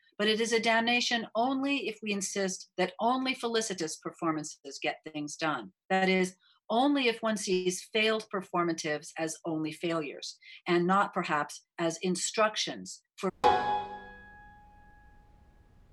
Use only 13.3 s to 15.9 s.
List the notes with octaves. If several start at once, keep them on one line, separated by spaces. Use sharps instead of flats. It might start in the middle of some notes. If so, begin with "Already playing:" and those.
G3 F#4 B4 G#5